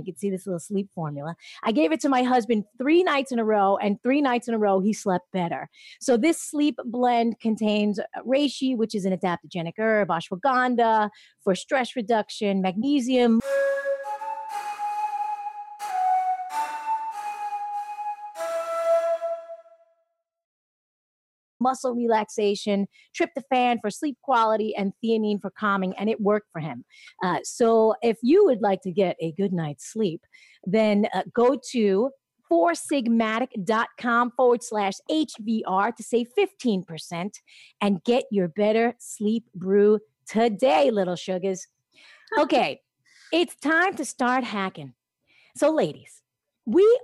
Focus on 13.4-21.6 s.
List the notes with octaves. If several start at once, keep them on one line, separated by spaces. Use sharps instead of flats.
C#5
G#5
A5
G#5
G#5
F#5
A5
G#5
G#5
E5